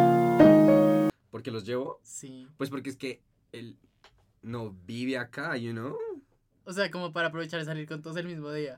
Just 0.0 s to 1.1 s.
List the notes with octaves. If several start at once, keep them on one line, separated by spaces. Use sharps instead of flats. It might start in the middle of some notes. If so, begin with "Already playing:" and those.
Already playing: C#3 F3 A#3 F4 F5
D#3 G#3 D#4 D#5
C#5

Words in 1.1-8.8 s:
¿Por qué los llevo? Sí. Pues porque es que él no vive acá, you know? O sea, como para aprovechar de salir con todos el mismo día.